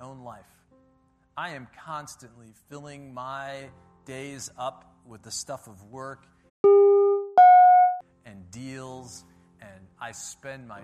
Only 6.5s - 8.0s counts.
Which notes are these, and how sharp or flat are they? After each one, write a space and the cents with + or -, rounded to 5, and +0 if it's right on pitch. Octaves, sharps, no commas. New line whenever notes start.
G4 +45
F#5 -35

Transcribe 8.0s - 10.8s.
and deals and I spend my